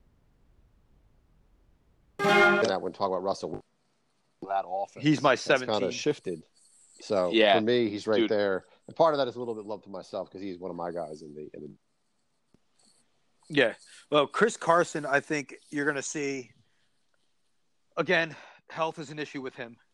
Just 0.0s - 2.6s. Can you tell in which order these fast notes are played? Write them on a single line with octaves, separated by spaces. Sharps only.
G4 G3 F4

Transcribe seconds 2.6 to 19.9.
getting at when talking about Russell. That offense, He's my has kind of shifted. So Yeah. for me, he's right Dude. there. And part of that is a little bit love to myself because he's one of my guys in the. In the Yeah. Well, Chris Carson, I think you're going to see again, health is an issue with him.